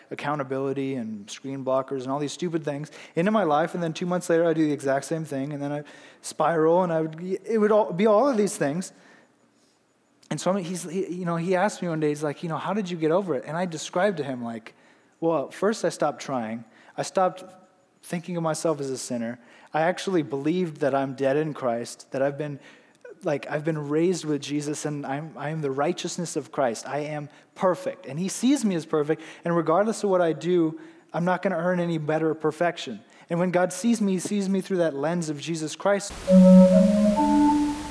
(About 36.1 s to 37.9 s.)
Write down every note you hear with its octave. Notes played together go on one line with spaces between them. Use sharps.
F#3
G#3
D4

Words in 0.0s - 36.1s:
Accountability and screen blockers and all these stupid things into my life. And then two months later, I do the exact same thing. And then I spiral, and I would, it would all, be all of these things. And so he's, he, you know, he asked me one day, he's like, you know, how did you get over it? And I described to him, like, well, first I stopped trying. I stopped thinking of myself as a sinner. I actually believed that I'm dead in Christ, that I've been like I've been raised with Jesus and I'm, I am the righteousness of Christ. I am perfect. And he sees me as perfect. And regardless of what I do, I'm not going to earn any better perfection. And when God sees me, he sees me through that lens of Jesus Christ.